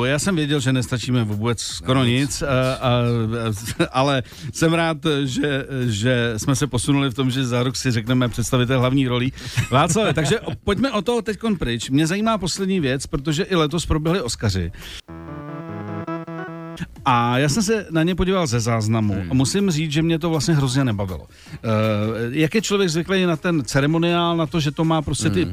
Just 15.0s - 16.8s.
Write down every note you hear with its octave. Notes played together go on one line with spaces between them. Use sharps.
E2
D3
E3
G#2
E3
E3 E4
E3
F#4
E3